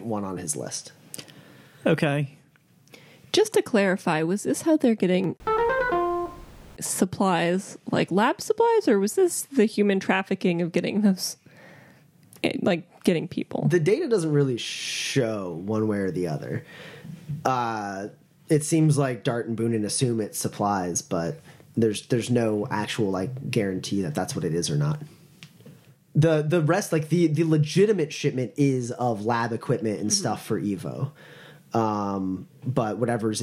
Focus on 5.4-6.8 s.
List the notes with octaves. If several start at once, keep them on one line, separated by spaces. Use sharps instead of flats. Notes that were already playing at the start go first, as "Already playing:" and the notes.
A4
A#4
C5
B4
F4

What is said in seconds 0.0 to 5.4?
one on his list. Okay. Just to clarify, was this how they're getting